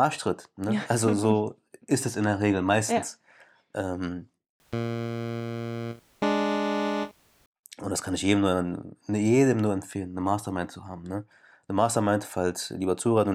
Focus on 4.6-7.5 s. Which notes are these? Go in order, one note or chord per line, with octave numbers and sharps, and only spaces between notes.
A#2
G#3 D4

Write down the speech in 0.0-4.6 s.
Arschtritt. Ne? Ja. Also so ist es in der Regel meistens. Ja. Ähm,